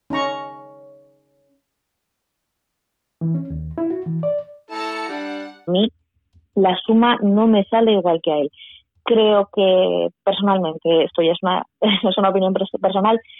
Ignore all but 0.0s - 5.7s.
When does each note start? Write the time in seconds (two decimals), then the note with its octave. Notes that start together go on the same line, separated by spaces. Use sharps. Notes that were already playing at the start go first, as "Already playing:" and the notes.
0.10 C#4 D#4 A#5 C#6
3.21 E3
3.35 C#4
3.50 D#2
3.78 E4
3.90 F#4
4.06 E3
4.23 D5
4.71 E4 A4 A5 A#5 C#7
5.09 G3 D4 F#5